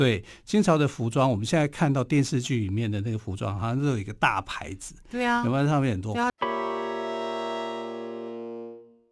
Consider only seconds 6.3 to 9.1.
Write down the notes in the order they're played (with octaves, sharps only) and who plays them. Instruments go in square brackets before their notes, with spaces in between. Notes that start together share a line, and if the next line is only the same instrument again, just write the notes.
[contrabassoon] A#2 [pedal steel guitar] G4 C#5 B5 [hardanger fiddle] E5 A#5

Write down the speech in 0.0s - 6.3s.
对，清朝的服装，我们现在看到电视剧里面的那个服装，好像都有一个大牌子。对啊，有没有上面很多花？